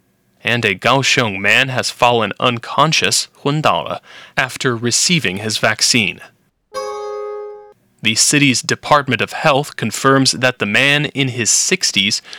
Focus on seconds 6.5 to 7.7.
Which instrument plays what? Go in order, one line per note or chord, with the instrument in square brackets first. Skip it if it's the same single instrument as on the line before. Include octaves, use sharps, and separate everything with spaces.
[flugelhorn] G#4 [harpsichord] C5 C#5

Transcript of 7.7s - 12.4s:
The city's Department of Health confirms that the man in his 60s